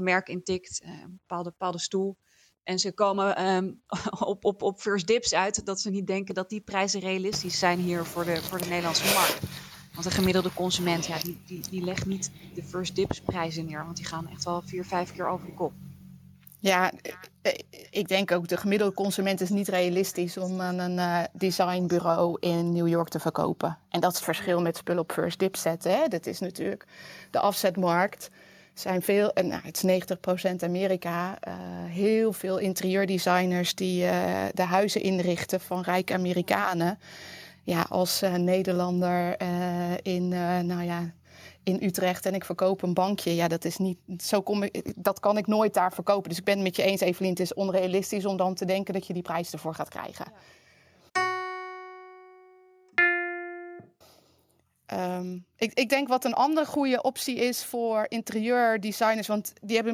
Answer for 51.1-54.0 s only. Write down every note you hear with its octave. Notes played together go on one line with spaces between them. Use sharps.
F#4
F4